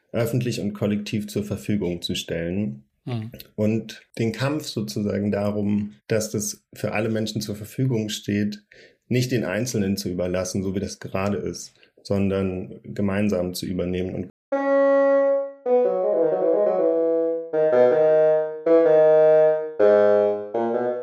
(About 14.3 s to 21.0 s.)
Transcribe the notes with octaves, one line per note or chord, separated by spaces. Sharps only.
C#4
B3
F#3
G#3
E3
D#3
F#3
E3
G#3
F#3
E3
D#3
B2
D#3
E3
D#3
G#2
A#2
B2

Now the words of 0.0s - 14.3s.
öffentlich und kollektiv zur Verfügung zu stellen. Mhm. Und den Kampf sozusagen darum, dass das für alle Menschen zur Verfügung steht, nicht den Einzelnen zu überlassen, so wie das gerade ist, sondern gemeinsam zu übernehmen und